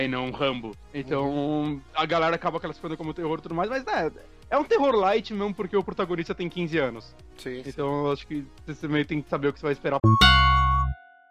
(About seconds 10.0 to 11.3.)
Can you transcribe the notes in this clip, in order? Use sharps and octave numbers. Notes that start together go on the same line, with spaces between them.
A2 C#6
C2 F5 F#5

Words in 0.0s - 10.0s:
E não Rambo. Então a galera acaba classificando como terror e tudo mais, mas né, é um terror light mesmo porque o protagonista tem 15 anos. Sim, sim. Então eu acho que você meio tem que saber o que você vai esperar a